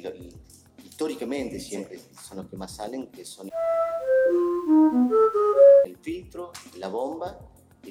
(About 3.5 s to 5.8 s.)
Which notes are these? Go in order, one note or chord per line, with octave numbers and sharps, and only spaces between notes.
E5
C5
F4
D#4
B3
A4
G#4
C#5